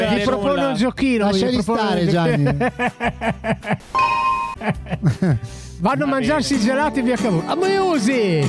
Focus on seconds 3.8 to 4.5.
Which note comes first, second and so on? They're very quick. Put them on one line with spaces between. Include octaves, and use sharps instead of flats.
C6 D#7 A#5